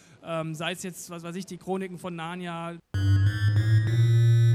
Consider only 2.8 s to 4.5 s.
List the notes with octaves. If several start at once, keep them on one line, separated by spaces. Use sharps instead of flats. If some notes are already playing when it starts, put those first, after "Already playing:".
G2
G#2
A2
A#2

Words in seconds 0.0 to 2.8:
Ähm, sei es jetzt, was weiß ich, die Chroniken von Narnia.